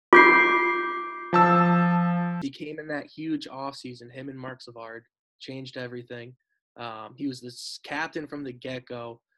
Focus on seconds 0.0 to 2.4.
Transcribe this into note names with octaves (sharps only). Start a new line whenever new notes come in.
F4 D6 G6 C7
F3 A5 E6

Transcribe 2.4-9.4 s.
He came in that huge offseason, him and Marc Savard changed everything. Um, he was the s- captain from the get go.